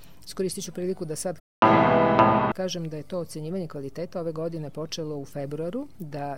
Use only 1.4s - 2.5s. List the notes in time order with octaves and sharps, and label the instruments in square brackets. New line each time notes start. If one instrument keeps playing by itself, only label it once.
[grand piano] C2 C3 E3 G#3 B3 [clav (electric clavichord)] A2
[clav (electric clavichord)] A2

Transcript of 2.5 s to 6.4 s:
kažem da je to ocenjivanje kvaliteta ove godine počelo u februaru, da